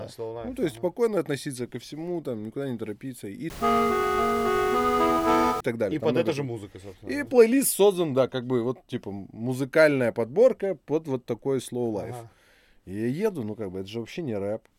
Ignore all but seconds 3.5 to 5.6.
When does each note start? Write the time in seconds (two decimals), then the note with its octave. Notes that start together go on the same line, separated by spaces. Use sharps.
3.61 A#3 G#4
3.90 F#4
4.17 A#3
4.44 F#4
4.72 B3
4.99 E4
5.26 B3 A4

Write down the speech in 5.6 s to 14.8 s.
так далее. И Там под много это же музыка, собственно. И плейлист создан, да, как бы вот, типа, музыкальная подборка под вот такой slow life. Ага. И я еду, ну, как бы, это же вообще не рэп.